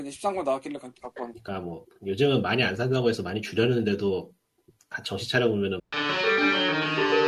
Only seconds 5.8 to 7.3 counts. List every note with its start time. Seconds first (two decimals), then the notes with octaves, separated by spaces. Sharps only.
5.94 D3
6.09 F#3
6.23 G3 A4
6.38 G3 D4
6.52 F#3
6.68 D#3
6.82 D#3 D#4
6.97 D3 G4
7.12 A#4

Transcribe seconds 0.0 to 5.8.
그냥 13권 나왔길래 가- 갖고 왔 그러니까 뭐 요즘은 많이 안 산다고 해서 많이 줄였는데도 정신 차려보면은